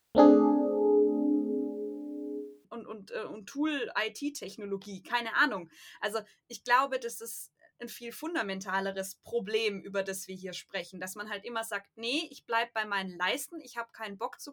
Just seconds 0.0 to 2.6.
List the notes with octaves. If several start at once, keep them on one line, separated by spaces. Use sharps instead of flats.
A3 C4 D4 G#4